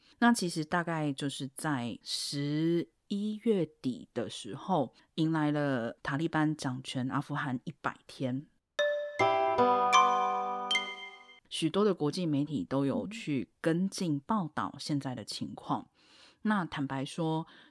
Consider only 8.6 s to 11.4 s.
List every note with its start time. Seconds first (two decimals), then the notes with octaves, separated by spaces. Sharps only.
8.79 D5
9.19 E4 G4 E5 C7
9.58 G3 B3
9.93 C6 D6 D7
10.71 C7 G7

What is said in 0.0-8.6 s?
那其实大概就是在十一月底的时候，迎来了塔利班掌权阿富汗一百天。